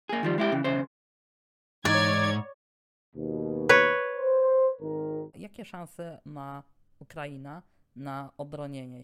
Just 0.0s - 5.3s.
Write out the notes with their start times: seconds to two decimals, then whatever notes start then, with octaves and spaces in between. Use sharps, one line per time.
0.09 A#3 G#4
0.23 D#3 F3 G3
0.38 G#3 E4 G4
0.52 C#3 E3
0.64 B1 E2 C#3 C5
1.85 G#2 E3 D#4 C#5 D5 G#6
3.16 D#2 B2
3.69 B4 C#5
4.18 C5
4.81 G#1 D#3 A#4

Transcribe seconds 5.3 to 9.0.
jakie szanse ma Ukraina na obronienie